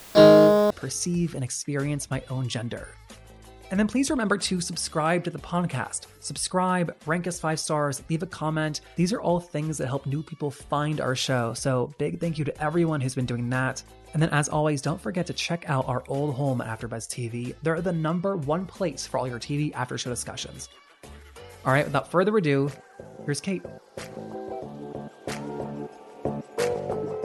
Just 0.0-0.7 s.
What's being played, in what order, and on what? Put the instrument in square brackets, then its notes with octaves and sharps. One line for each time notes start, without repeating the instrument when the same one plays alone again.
[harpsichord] D#3 G#3